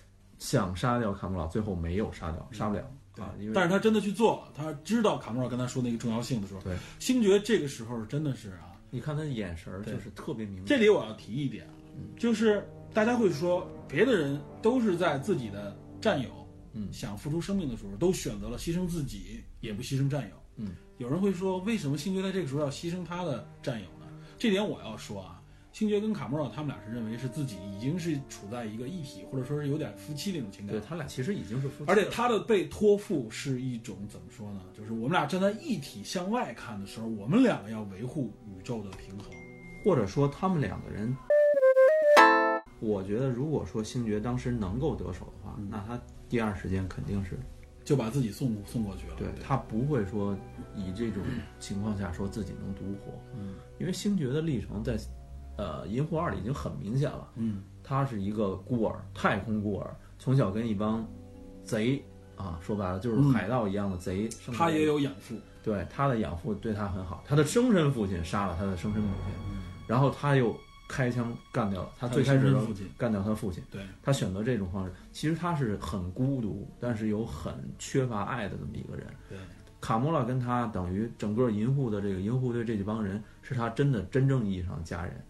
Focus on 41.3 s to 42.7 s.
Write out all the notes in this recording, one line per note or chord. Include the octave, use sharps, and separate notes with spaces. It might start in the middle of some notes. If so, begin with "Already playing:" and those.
Already playing: D5
C#5
C5
C5
D#5
D5
A3 C4 E4 A4